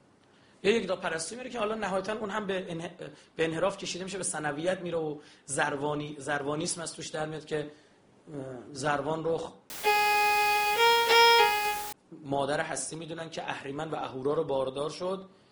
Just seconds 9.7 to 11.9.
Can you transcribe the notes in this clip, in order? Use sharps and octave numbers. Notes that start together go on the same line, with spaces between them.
G#4
A#4
A#4
G#4